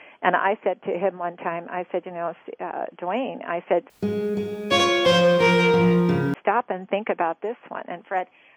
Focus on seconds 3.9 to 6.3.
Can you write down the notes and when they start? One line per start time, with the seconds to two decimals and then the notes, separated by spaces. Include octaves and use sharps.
4.02 G#3
4.37 G#3
4.71 F4 C#5
5.05 F3 C5
5.40 F3 A#4
5.74 F3
6.09 C#3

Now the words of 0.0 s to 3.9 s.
And I said to him one time, I said, you know, uh, Duane, I said,